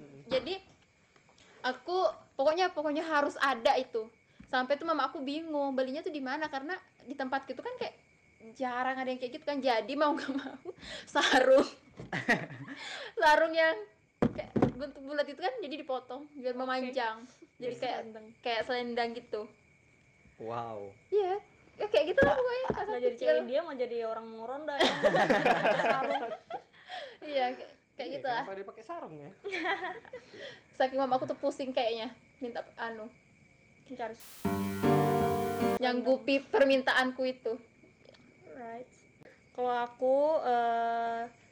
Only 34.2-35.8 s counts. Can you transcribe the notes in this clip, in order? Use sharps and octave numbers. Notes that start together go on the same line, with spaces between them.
G2
D3 G3 A#3
G2
G3 A#3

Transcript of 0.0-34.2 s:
Jadi aku pokoknya pokoknya harus ada itu. Sampai tuh mama aku bingung belinya tuh di mana? Karena di tempat gitu kan kayak jarang ada yang kayak gitu kan. Jadi mau gak mau sarung. Sarung yang kayak bentuk bulat itu kan jadi dipotong biar memanjang. Jadi Jadi kayak selendang. kayak selendang gitu. Wow. Iya. Ya kayak gitu lah pokoknya. Pas nggak aku jadi kecil. cewek dia mau jadi orang ronda ya. Sarung iya kayak, kayak Iya, gitu lah. kenapa dia pakai sarung ya? Saking mama aku tuh pusing kayaknya minta anu selendang.